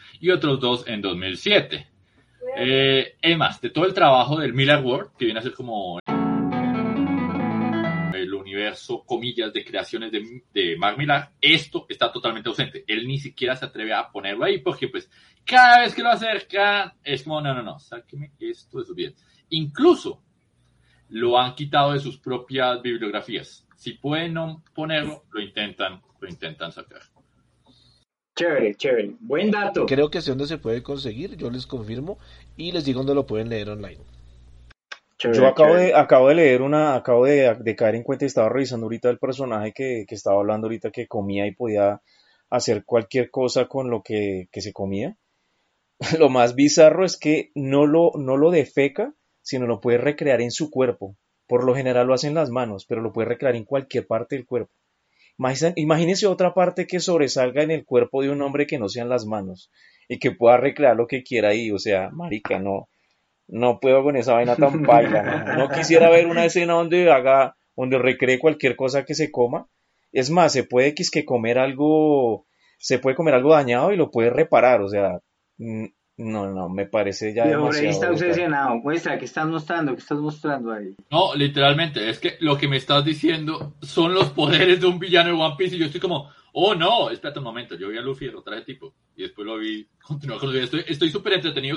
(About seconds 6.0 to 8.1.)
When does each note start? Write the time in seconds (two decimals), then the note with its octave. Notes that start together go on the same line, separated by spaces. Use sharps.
6.08 E2 C#3 F#3 A3
6.52 E2 B2 F#3 B3
6.63 B3
6.74 A3
6.85 A3
6.96 E3 C#4
6.99 F#2
7.07 C#4
7.17 B3
7.29 A3
7.35 C#4
7.39 A2 E3 B3
7.51 A3
7.61 B3
7.73 E4
7.83 F#2 E3 E5